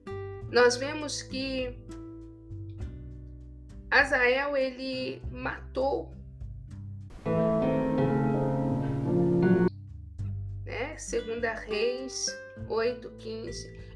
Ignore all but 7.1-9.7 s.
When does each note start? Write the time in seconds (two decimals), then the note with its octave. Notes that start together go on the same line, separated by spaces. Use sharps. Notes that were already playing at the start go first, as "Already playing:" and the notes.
7.25 E3 A3
7.61 D#3 C4 D#4
7.98 C#3 A3
8.34 C4 D#4
8.70 A#2
9.05 F3 A#3 D4 F4
9.42 A#2 F#3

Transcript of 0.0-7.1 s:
Nós vemos que Azael ele matou,